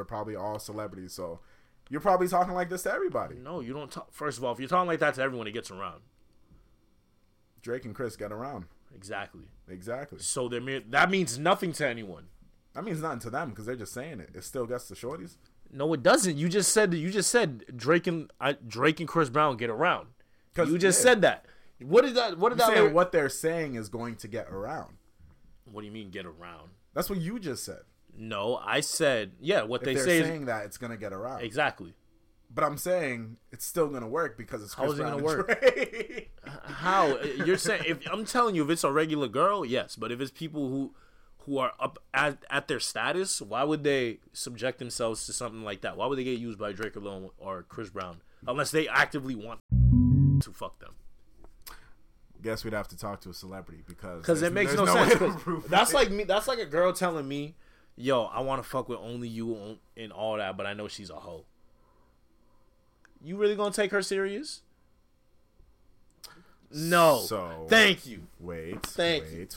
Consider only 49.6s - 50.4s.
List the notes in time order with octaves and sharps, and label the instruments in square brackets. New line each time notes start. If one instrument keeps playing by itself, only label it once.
[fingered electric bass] B1
F#1 B3
C#3